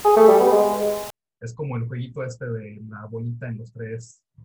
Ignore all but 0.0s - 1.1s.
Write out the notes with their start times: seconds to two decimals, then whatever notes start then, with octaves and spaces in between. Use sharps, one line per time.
0.05 G#4
0.16 A3
0.28 G3
0.40 B3
0.52 G#3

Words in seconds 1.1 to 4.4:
es como el jueguito este de la bolita en los tres